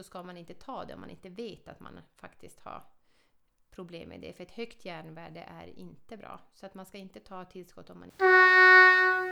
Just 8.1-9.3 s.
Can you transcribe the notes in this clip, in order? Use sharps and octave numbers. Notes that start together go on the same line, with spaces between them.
F#4